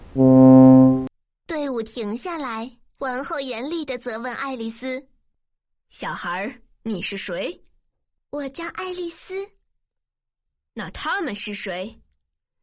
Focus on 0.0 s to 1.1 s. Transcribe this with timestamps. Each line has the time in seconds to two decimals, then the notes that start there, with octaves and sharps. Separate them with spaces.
0.18 C3